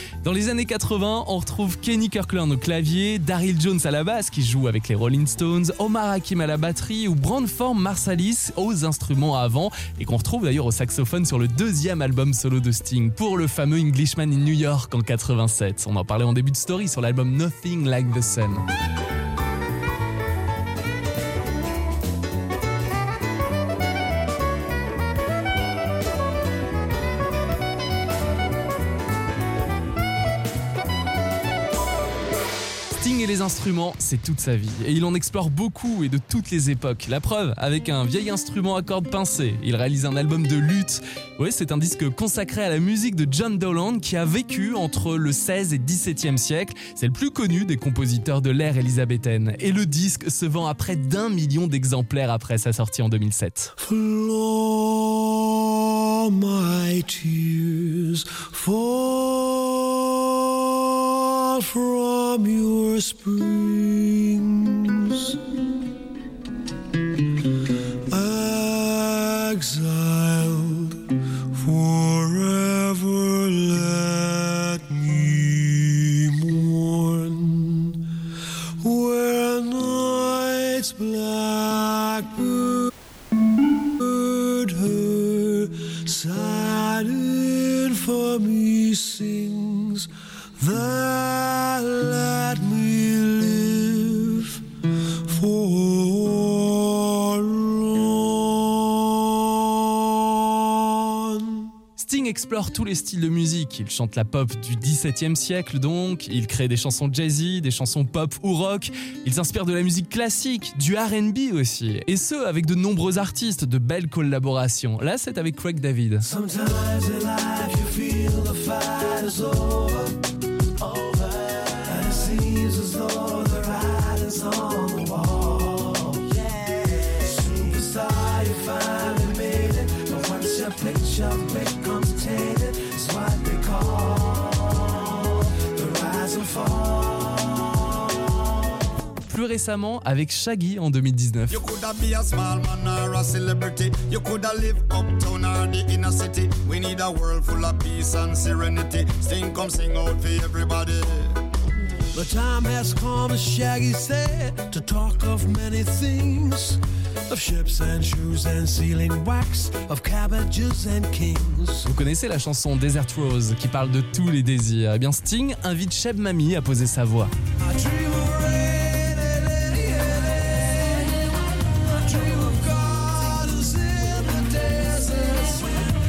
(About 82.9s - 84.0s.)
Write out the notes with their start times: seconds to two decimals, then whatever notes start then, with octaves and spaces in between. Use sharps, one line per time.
83.32 A3
83.58 C#4
83.63 D4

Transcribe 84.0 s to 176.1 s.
Explore tous les styles de musique. Il chante la pop du XVIIe siècle donc, il crée des chansons jazzy, des chansons pop ou rock, il s'inspire de la musique classique, du RB aussi, et ce avec de nombreux artistes, de belles collaborations. Là c'est avec Craig David. Come sing out for everybody. The time has come, as Shaggy said, to talk of many things. Of ships and shoes and sealing wax, of cabbages and kings. Vous connaissez la chanson Desert Rose qui parle de tous les désirs. Eh bien Sting invite Cheb Mami à poser sa voix.